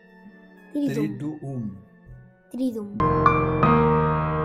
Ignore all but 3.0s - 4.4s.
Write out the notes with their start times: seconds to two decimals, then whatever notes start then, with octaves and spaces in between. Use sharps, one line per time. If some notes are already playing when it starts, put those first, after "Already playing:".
Already playing: F1 D#2 D#3 C6
3.26 D6
3.63 D#2 D#3 A#3 D#6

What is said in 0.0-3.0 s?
Tridum. Triduum. Tridum.